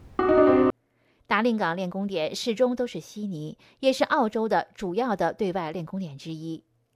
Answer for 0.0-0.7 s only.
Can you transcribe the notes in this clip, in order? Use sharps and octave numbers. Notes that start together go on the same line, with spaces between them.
F#4
D#4
D4
C4